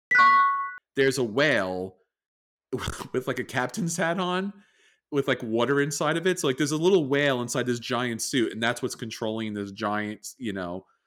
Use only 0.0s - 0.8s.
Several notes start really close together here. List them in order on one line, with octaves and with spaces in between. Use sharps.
B6 F#6 C#6